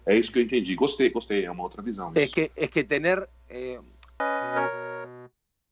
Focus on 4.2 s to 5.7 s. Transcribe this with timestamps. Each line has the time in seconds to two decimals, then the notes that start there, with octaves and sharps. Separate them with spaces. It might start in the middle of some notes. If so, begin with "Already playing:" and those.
Already playing: C#4 B4 D#5
4.41 B2
4.56 A#4 C#5
4.71 B2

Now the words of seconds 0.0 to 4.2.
É isso que eu entendi. Gostei, gostei. É uma outra visão. É que, é que ter eh,